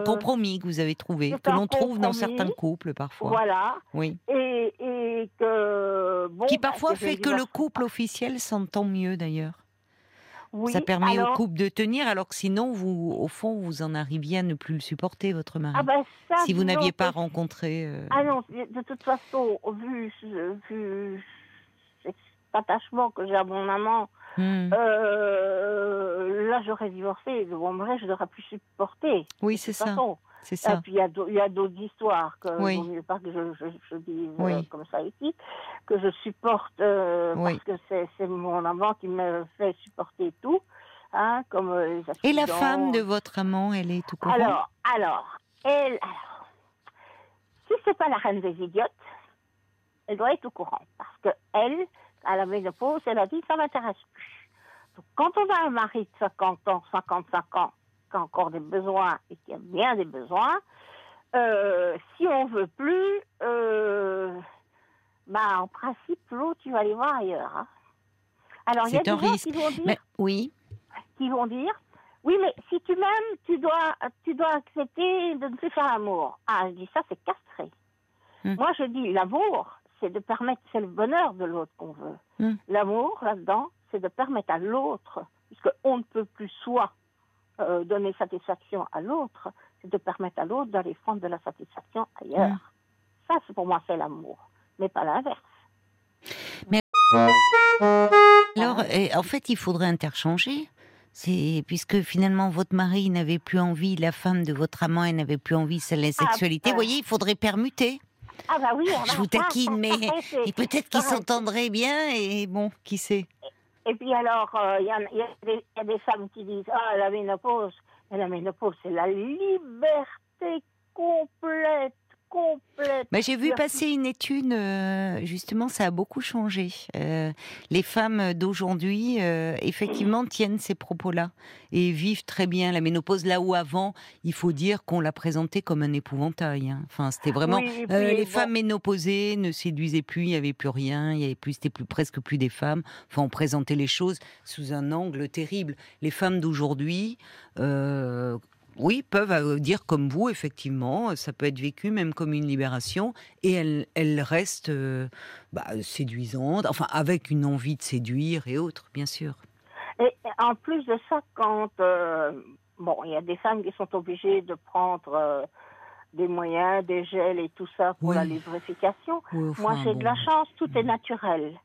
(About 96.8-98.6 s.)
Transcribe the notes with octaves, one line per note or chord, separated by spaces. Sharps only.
D#6
A#2
B5
A#4
G#3
G#4